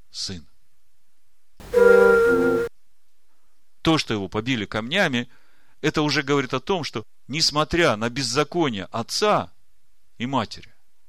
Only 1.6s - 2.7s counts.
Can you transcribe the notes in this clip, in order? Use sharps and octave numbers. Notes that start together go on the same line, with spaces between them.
G3 A#4 B4
B2 F3 C4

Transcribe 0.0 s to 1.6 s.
сын.